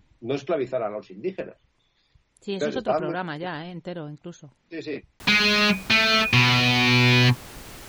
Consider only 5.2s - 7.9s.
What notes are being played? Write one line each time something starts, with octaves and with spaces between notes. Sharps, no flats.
G#3
A3
B2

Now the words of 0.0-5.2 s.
no esclavizaran a los indígenas. Sí, eso es otro programa ya, eh, entero incluso. Sí, sí.